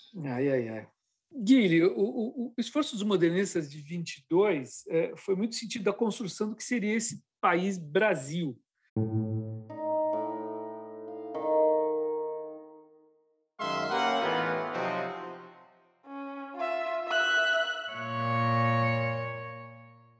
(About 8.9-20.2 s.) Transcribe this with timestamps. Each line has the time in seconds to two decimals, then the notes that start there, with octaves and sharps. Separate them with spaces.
8.96 A2
9.70 D#4
10.13 A2
11.08 F5
11.34 D#3
13.59 F#2 D#3 G#3 E5 F5 C6
13.90 A#3 C#4 G4 B4 F#5
14.21 A2 E3 B3 D#4 F4
14.72 C3 F3 F#3 C4 D#4 F#4
16.06 C#4
16.55 F4 E5
17.07 E5 F#6
17.93 A#2 C#5